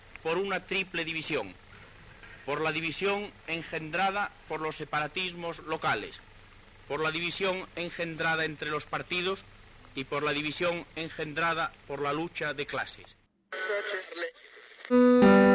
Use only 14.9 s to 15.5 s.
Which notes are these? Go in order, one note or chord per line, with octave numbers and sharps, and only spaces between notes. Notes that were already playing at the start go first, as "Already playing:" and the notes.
Already playing: B3
G3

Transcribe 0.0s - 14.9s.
por una triple división. Por la división engendrada por los separatismos locales, por la división engendrada entre los partidos y por la división engendrada por la lucha de clases.